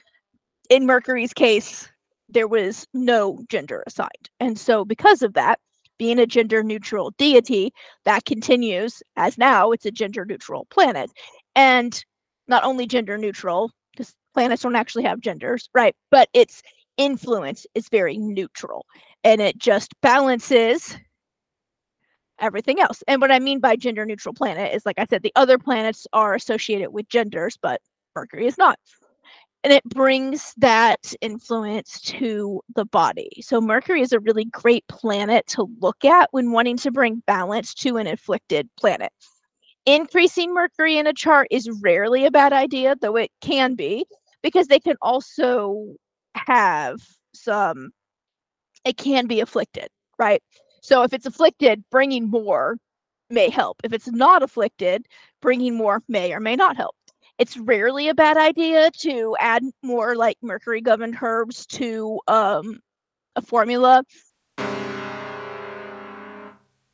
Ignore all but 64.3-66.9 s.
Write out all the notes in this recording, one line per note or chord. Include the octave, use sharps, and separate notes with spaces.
G2 C3 G3 G#3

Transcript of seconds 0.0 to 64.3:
In Mercury's case, there was no gender assigned. And so, because of that, being a gender neutral deity, that continues as now it's a gender neutral planet. And not only gender neutral, because planets don't actually have genders, right? But its influence is very neutral and it just balances everything else. And what I mean by gender neutral planet is, like I said, the other planets are associated with genders, but Mercury is not. And it brings that influence to the body. So, Mercury is a really great planet to look at when wanting to bring balance to an afflicted planet. Increasing Mercury in a chart is rarely a bad idea, though it can be, because they can also have some, it can be afflicted, right? So if it's afflicted, bringing more may help. If it's not afflicted, bringing more may or may not help. it's rarely a bad idea to add more like mercury governed herbs to um, a formula